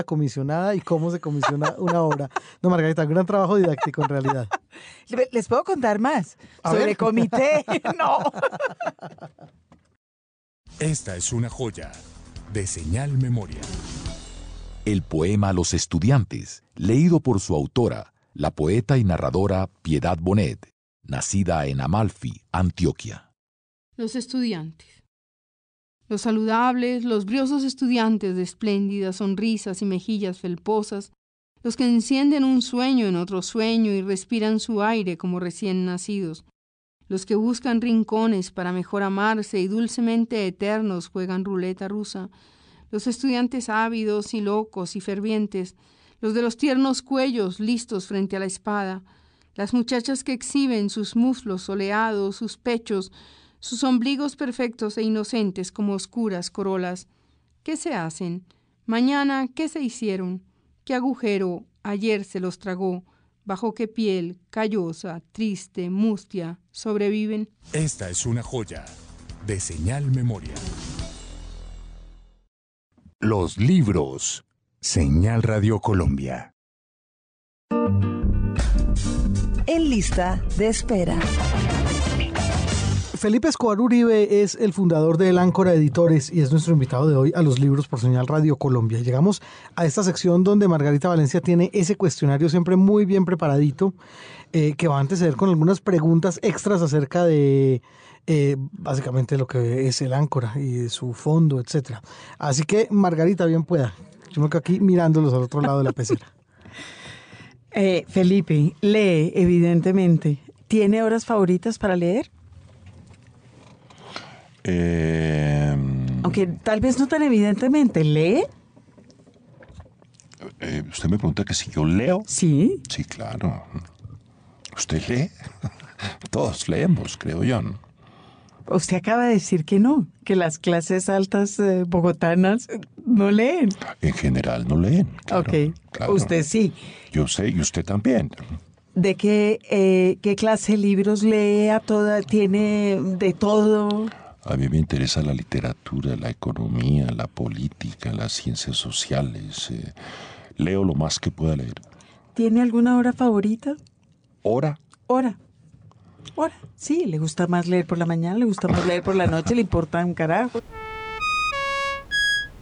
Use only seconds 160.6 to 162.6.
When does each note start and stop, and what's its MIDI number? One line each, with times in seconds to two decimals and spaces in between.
160.72 161.16 69
161.20 161.47 87
161.52 162.00 73
162.12 162.44 92